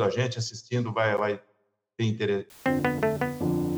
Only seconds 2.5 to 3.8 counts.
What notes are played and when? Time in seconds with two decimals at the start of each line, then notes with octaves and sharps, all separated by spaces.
2.66 G1 F2 D3 F3 C4
2.85 B3
3.03 A3
3.21 B3
3.40 G1 F2 D3 F3